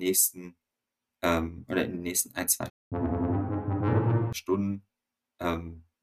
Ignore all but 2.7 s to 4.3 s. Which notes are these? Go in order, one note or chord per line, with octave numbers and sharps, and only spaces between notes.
F2
E2
F2
F2
G2
G#2
G2
G#2
A#2
A2
A#2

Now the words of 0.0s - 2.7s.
nächsten ähm, oder in den nächsten ein, zwei